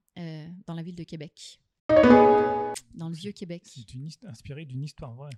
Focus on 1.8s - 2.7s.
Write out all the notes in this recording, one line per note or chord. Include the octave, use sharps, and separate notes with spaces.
D#4
C#5
B3
G#4